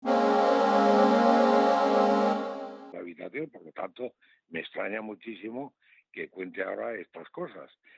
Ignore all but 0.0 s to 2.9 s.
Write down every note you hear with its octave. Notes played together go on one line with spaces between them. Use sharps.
G#3 A#3 C4 C#4